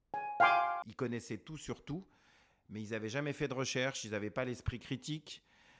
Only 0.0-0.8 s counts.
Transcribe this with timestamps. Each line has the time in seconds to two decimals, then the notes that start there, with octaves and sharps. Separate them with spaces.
0.14 G#5
0.40 F5 G5 G#5 C6 D6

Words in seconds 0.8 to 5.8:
Ils connaissaient tout sur tout, mais ils n'avaient jamais fait de recherche, ils n'avaient pas l'esprit critique,